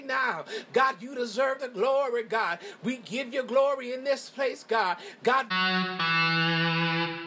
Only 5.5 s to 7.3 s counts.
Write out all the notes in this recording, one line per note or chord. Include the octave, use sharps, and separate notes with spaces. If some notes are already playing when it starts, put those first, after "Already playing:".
Already playing: F#3
E3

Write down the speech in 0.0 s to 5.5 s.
now. God, you deserve the glory, God. We give you glory in this place, God. God,